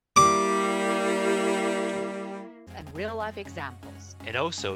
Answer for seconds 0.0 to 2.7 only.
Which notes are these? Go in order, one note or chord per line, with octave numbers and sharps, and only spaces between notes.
G3 A#3 E4 D6